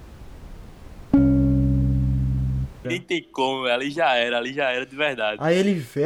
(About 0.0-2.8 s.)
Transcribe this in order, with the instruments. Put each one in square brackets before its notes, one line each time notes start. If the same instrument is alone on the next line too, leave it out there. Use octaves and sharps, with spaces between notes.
[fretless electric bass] C2 C#4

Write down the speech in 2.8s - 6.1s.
nem tem como, ali já era, ali já era de verdade. Aí ele vê